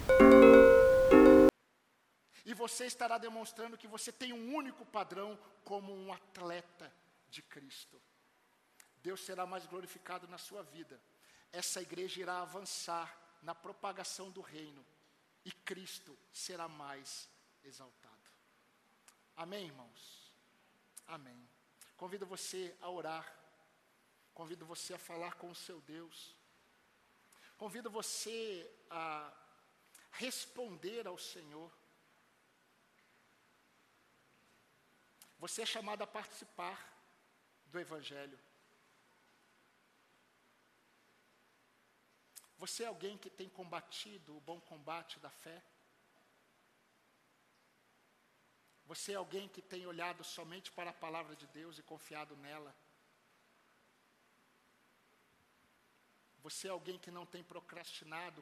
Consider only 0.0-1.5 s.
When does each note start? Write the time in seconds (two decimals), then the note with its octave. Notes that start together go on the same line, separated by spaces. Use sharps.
0.09 C5
0.20 A#3 C#4 G4
0.32 C5
0.42 A#4
0.54 C5
1.11 C4 D#4 G4 A#4
1.26 C5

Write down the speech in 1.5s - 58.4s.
E você estará demonstrando que você tem um único padrão como um atleta de Cristo. Deus será mais glorificado na sua vida. Essa igreja irá avançar na propagação do reino e Cristo será mais exaltado. Amém, irmãos? Amém. Convido você a orar. Convido você a falar com o seu Deus. Convido você a responder ao Senhor. Você é chamado a participar do Evangelho. Você é alguém que tem combatido o bom combate da fé? Você é alguém que tem olhado somente para a palavra de Deus e confiado nela? Você é alguém que não tem procrastinado